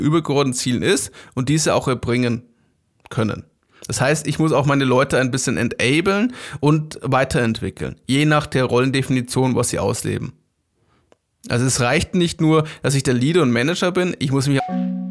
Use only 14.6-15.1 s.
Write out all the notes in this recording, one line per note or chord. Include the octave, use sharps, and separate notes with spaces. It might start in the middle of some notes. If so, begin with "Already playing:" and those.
Already playing: F#5
F#3 B3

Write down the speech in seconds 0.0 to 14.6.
übergeordneten Ziele ist und diese auch erbringen können. Das heißt, ich muss auch meine Leute ein bisschen enablen und weiterentwickeln, je nach der Rollendefinition, was sie ausleben. Also es reicht nicht nur, dass ich der Leader und Manager bin, ich muss mich